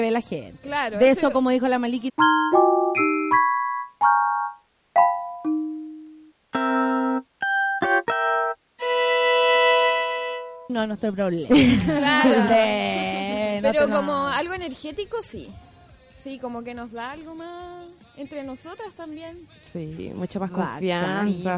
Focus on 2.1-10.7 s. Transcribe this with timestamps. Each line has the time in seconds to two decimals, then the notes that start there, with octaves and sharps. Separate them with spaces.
2.18 D#4 A#5 C6 F6 G#6 G7
2.52 F4 F#4 D#5 G5 G#5 D6
2.95 D#4 G4 E6 C7 D7 D#7
3.31 B5 C#6 G#6 B6
4.01 G#5 A#5 C#6 F6 G6
4.96 F5 G5 A5 B5
5.45 D#4
6.55 C4 A#4 E5
7.42 G5
7.82 F4 G4 C#5 G5
8.08 A#4 E5 G5
8.83 B4 E5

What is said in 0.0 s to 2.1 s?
ve la gente. Claro, De eso- eso, como dijo la Maliki,